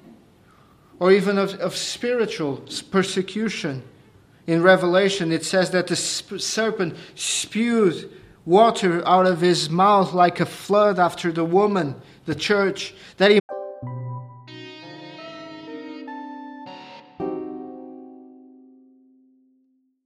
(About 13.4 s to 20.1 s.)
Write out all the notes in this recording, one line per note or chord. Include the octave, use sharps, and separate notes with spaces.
G4 C5 D5 G5
B2 B5
F#3 C#4 D#4 F#4
D3 F3
G#1 C#2 E5
C4 D4 A#4
A5
D2 F#3 A#5
C4 D#4 F#4 G4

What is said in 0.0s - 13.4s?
or even of, of spiritual persecution. In Revelation, it says that the serpent spewed water out of his mouth like a flood after the woman, the church, that he